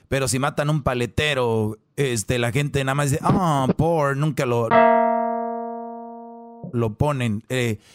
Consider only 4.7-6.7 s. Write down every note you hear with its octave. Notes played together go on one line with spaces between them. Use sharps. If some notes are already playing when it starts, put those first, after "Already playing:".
A#3 E5